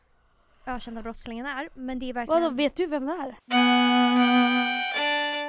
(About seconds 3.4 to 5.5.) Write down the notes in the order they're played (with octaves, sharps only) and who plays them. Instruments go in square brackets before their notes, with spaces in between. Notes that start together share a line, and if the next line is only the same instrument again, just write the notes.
[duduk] B3 [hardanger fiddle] F#5 G#5
[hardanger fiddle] F#5 G5
D4 D5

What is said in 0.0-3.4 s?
ökända brottslingen är. Men det är verkligen... Vadå vet du vem det är?